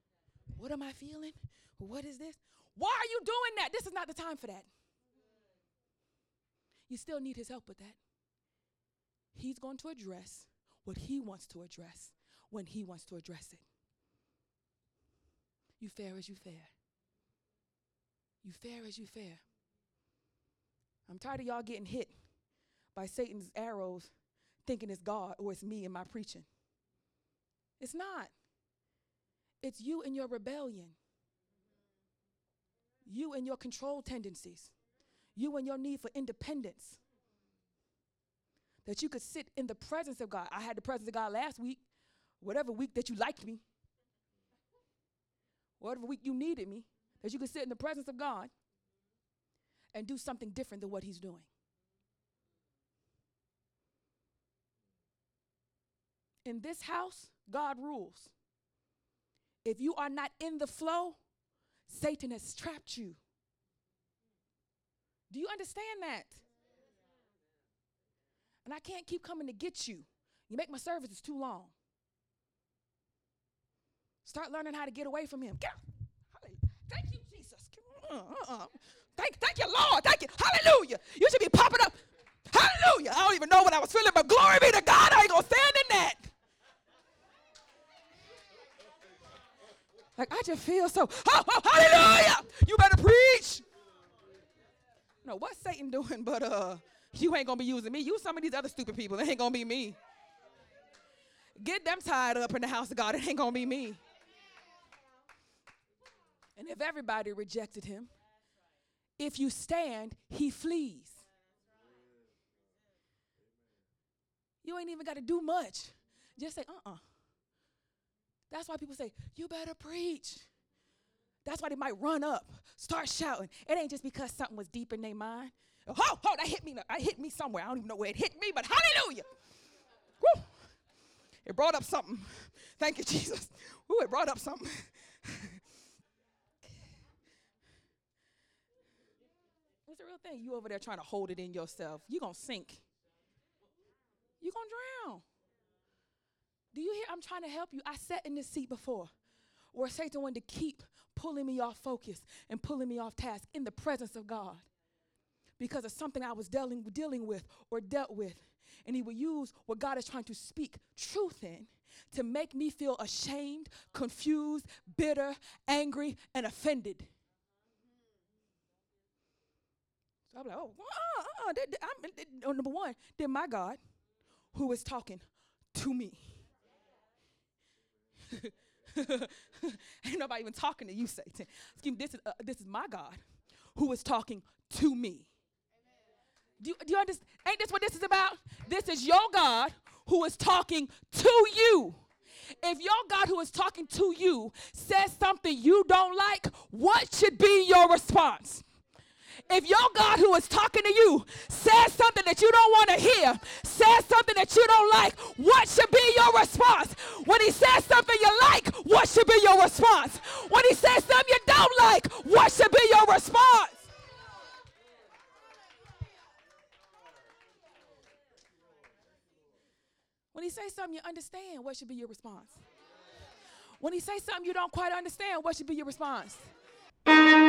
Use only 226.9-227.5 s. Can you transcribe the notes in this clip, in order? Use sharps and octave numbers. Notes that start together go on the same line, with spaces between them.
D#4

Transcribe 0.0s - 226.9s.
What am I feeling? What is this? Why are you doing that? This is not the time for that. You still need his help with that. He's going to address what he wants to address when he wants to address it. You fare as you fare. You fare as you fare. I'm tired of y'all getting hit by Satan's arrows thinking it's God or it's me and my preaching. It's not. It's you and your rebellion. You and your control tendencies. You and your need for independence that you could sit in the presence of God. I had the presence of God last week, whatever week that you liked me, whatever week you needed me, that you could sit in the presence of God and do something different than what He's doing. In this house, God rules. If you are not in the flow, Satan has trapped you. Do you understand that? And I can't keep coming to get you. You make my services too long. Start learning how to get away from him. Get Thank you, Jesus. Thank, thank you, Lord. Thank you. Hallelujah. You should be popping up. Hallelujah. I don't even know what I was feeling, but glory be to God. I ain't going to stand in that. Like, I just feel so, oh, oh, hallelujah. You better preach. No, what's Satan doing but uh you ain't gonna be using me. Use some of these other stupid people. It ain't gonna be me. Get them tied up in the house of God. It ain't gonna be me. And if everybody rejected him, if you stand, he flees. You ain't even got to do much. Just say, uh uh-uh. uh. That's why people say, you better preach. That's why they might run up, start shouting. It ain't just because something was deep in their mind. Oh, oh, that hit me. That hit me somewhere. I don't even know where it hit me, but hallelujah. Woo. It brought up something. Thank you, Jesus. Woo, it brought up something. it's a real thing. You over there trying to hold it in yourself. You're going to sink. You're going to drown. Do you hear? I'm trying to help you. I sat in this seat before where Satan wanted to keep pulling me off focus and pulling me off task in the presence of God because of something I was dealing, dealing with or dealt with. And he would use what God is trying to speak truth in to make me feel ashamed, confused, bitter, angry, and offended. So I'm like, oh, uh, uh, uh, I'm, uh, number one, then my God, who is talking to me. Ain't nobody even talking to you, Satan. Excuse me, this is, uh, this is my God who is talking to me. Do you, do you understand? Ain't this what this is about? This is your God who is talking to you. If your God who is talking to you says something you don't like, what should be your response? If your God who is talking to you says something that you don't want to hear, says something that you don't like, what should be your response? When he says something you like, what should be your response? When he says something you don't like, what should be your response? When he says something you understand, what should be your response? When he says something you don't quite understand, what should be your response?